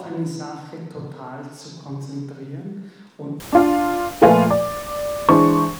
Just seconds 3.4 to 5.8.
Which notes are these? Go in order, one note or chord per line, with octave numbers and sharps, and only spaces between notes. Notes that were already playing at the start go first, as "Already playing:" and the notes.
D4 F4 F5
A#2 F3 A3 F4 B4 G#5
D5
E3 G#3 D4 C5 C#6